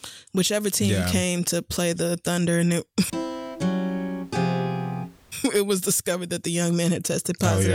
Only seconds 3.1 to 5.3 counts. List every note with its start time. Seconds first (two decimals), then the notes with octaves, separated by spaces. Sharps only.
3.13 C4 E4
3.60 F#3 G3 C#4
4.32 C3 F3 B3 G4 G#4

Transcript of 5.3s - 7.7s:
it was discovered that the young man had tested oh positive.